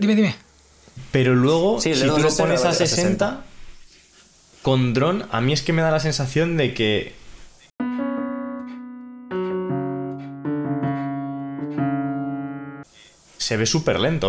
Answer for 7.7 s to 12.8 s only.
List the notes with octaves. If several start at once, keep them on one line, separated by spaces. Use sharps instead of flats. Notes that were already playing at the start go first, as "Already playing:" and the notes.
B3
C#4
B3
F#3
F#3
C#3
D3
C#3
C#3
D3
C#3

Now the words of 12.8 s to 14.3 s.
se ve súper lento.